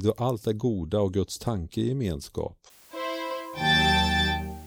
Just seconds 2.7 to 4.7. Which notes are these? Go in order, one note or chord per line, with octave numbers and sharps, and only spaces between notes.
E4 C5
D#2 F#3 G5 A5 A6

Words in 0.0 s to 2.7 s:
då allt det goda och Guds tanke i gemenskap